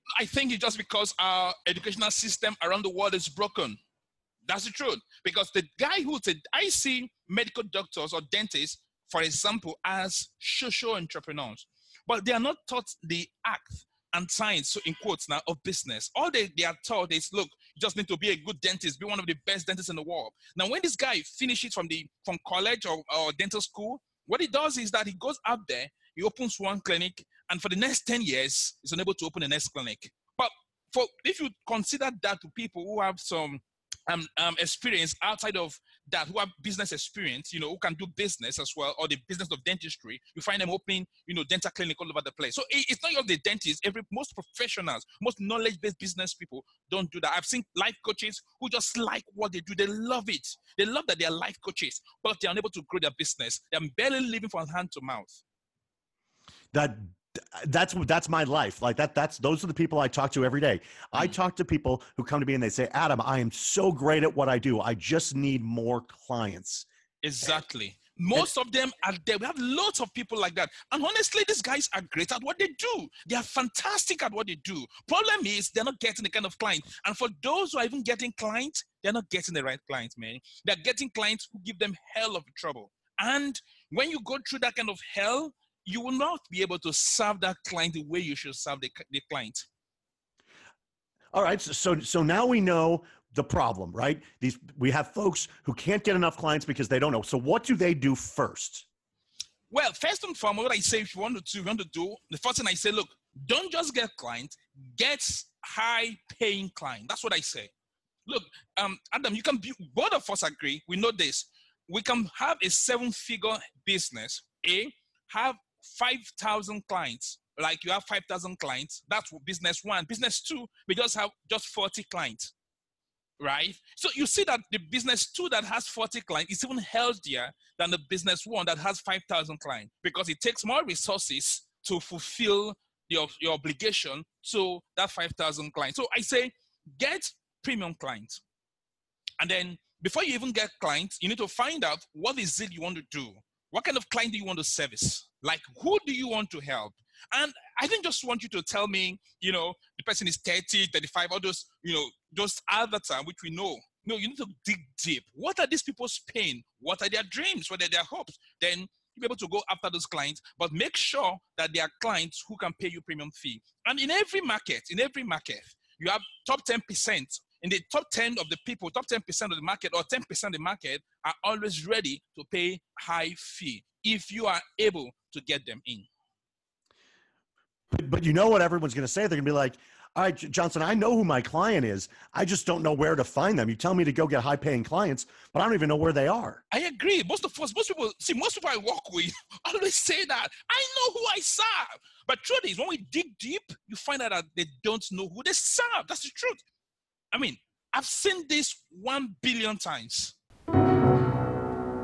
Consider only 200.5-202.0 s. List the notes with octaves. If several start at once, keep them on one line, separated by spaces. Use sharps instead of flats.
E4
G#1 F#2 C#3 F#4
F#4
B1 B2 F#3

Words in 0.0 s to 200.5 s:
I, I think it's just because our educational system around the world is broken. That's the truth. Because the guy who said, I see medical doctors or dentists, for example, as social entrepreneurs, but they are not taught the act and science, so in quotes now, of business. All they, they are taught is, look, you just need to be a good dentist, be one of the best dentists in the world. Now, when this guy finishes from the from college or, or dental school, what he does is that he goes out there, he opens one clinic, and for the next 10 years, he's unable to open the next clinic. But for if you consider that to people who have some um, um, experience outside of that, who have business experience, you know, who can do business as well, or the business of dentistry, you find them opening, you know, dental clinic all over the place. So it, it's not just the dentists. Every most professionals, most knowledge-based business people don't do that. I've seen life coaches who just like what they do. They love it. They love that they are life coaches, but they're unable to grow their business. They're barely living from hand to mouth. That that's that's my life. Like that that's those are the people i talk to every day. I mm. talk to people who come to me and they say adam i am so great at what i do. I just need more clients. Exactly. Most and, of them are there. We have lots of people like that. And honestly these guys are great at what they do. They are fantastic at what they do. Problem is they're not getting the kind of client. And for those who are even getting clients they're not getting the right clients man. They're getting clients who give them hell of trouble. And when you go through that kind of hell you will not be able to serve that client the way you should serve the, the client. All right. So, so now we know the problem, right? These we have folks who can't get enough clients because they don't know. So, what do they do first? Well, first and foremost, what I say if you want to, you want to do, the first thing I say, look, don't just get clients, get high paying client. That's what I say. Look, um, Adam, you can be both of us agree. We know this. We can have a seven figure business, A, have 5,000 clients, like you have 5,000 clients, that's business one. Business two, we just have just 40 clients, right? So you see that the business two that has 40 clients is even healthier than the business one that has 5,000 clients because it takes more resources to fulfill your, your obligation to that 5,000 clients. So I say get premium clients. And then before you even get clients, you need to find out what is it you want to do. What kind of client do you want to service? Like, who do you want to help? And I didn't just want you to tell me, you know, the person is 30, 35, all those, you know, those other time, which we know. No, you need to dig deep. What are these people's pain? What are their dreams? What are their hopes? Then you'll be able to go after those clients, but make sure that they are clients who can pay you premium fee. And in every market, in every market, you have top 10% in the top 10 of the people, top 10% of the market or 10% of the market are always ready to pay high fee if you are able to get them in. But you know what everyone's going to say? They're going to be like, all right, Johnson, I know who my client is. I just don't know where to find them. You tell me to go get high paying clients, but I don't even know where they are. I agree. Most of us, most people, see, most people I work with always say that. I know who I serve. But truth is, when we dig deep, you find out that they don't know who they serve. That's the truth. I mean, I've seen this one billion times.